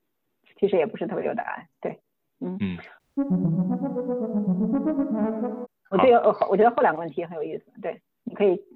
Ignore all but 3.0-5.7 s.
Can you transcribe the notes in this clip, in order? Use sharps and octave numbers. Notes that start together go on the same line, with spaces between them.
C#4
F#3
E3
F#3
B3
C#4
B3
B3
A3
G#3
F#3
A3
C#4
D#4
C#4
A3
G#3
A3
B3